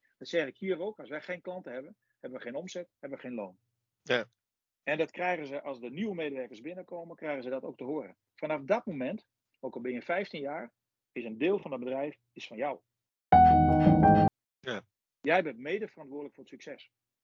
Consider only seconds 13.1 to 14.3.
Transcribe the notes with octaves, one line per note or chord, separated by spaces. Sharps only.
E1 F#5
D#3
D#3
A1
G#2 G5